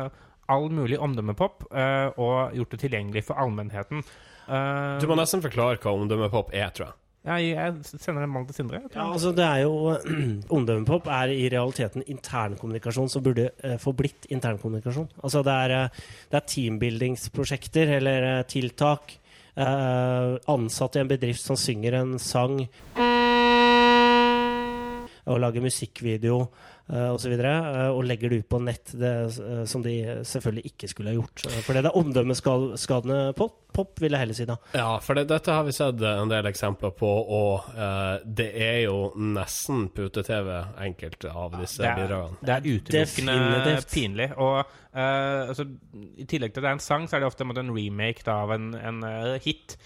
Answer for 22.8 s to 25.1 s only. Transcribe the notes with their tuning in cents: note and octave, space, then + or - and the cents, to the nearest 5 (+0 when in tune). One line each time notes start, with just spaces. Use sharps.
B3 -45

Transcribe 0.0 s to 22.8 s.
all mulig omdømmepop og gjort det tilgjengelig for allmennheten. Du må nesten forklare hva omdømmepop er, tror jeg. Jeg, jeg sender en mann til Sindre. Ja, altså det er jo Omdømmepop er i realiteten internkommunikasjon som burde eh, få blitt internkommunikasjon. Altså det er, eh, det er teambuildingsprosjekter eller eh, tiltak. eh, ansatte i en bedrift som synger en sang